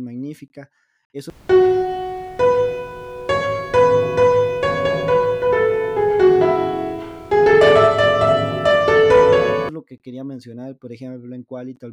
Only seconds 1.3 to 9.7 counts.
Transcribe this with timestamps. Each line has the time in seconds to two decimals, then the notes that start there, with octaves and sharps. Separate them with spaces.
1.49 F#4
2.39 B4
3.29 C#5
3.74 B4
4.17 B4
4.63 C#5
4.85 C#5
5.08 B4
5.42 B4
5.52 A4
5.96 G#4
6.20 F#4
6.41 E4
7.31 G#4
7.46 A4
7.61 D5
7.76 E5
7.98 D5
8.21 E5
8.65 D5
8.88 A4
9.10 B4
9.32 C#5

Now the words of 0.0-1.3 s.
magnífica, eso